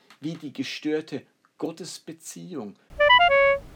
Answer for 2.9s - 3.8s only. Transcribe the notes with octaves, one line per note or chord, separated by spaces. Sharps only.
D5
B5
F5
C#5